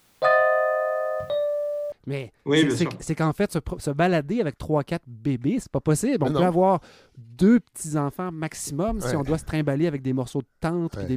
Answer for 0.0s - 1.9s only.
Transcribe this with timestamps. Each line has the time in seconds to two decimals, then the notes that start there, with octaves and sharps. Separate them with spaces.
0.22 C5 D#5 E5 F#5 D#6 A6
1.30 D5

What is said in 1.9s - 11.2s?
Mais c'est qu'en fait, se, balader avec 3-4 bébés, c'est pas possible. On peut avoir deux petits-enfants maximum si on doit se trimballer avec des morceaux de tente et des